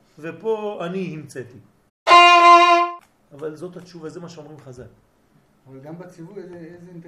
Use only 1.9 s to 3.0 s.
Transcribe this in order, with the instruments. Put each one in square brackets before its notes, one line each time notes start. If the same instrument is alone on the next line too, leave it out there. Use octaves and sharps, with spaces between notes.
[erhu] F4
F4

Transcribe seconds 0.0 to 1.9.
ופה אני המצאתי.